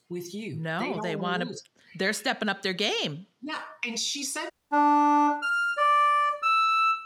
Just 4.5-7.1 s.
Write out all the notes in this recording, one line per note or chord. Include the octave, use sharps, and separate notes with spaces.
D4
F6
D5
E6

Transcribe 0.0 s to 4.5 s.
with you. No, they, they want to they're stepping up their game. Yeah, and she said